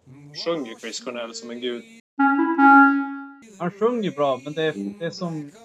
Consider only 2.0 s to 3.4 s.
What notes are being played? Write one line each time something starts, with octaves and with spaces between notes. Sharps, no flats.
C#4
E4
C#4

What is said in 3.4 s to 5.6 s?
Han sjunger bra, men det är, det är som...